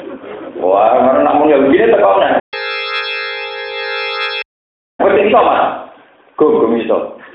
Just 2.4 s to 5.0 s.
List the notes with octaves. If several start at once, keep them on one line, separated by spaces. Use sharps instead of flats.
G#4 A#4 C5 G#5 A5 E6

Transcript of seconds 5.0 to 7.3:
Wes ini sama. Gue bisa.